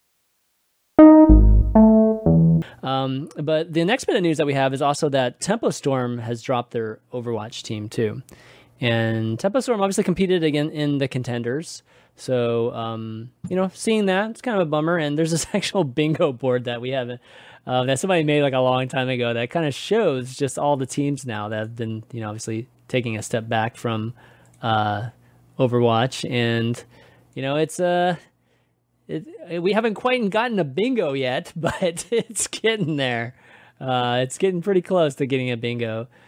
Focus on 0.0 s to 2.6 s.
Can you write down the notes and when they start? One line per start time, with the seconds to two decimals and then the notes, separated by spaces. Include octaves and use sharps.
0.99 D#4
1.29 G#1
1.75 A3
2.26 E2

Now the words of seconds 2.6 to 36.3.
Um, but the next bit of news that we have is also that Tempo Storm has dropped their Overwatch team too. And Tempo Storm obviously competed again in the contenders. So, um, you know, seeing that, it's kind of a bummer. And there's this actual bingo board that we have uh, that somebody made like a long time ago that kind of shows just all the teams now that have been, you know, obviously taking a step back from uh, Overwatch. And, you know, it's uh, it, we haven't quite gotten a bingo yet, but it's getting there. Uh, it's getting pretty close to getting a bingo.